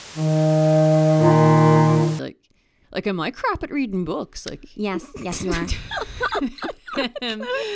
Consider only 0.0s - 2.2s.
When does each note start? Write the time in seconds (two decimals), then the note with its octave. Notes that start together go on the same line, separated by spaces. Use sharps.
0.16 D#3
1.20 A#2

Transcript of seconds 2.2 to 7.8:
Like, like, am I crap at reading books? Like, yes, yes, you are. um,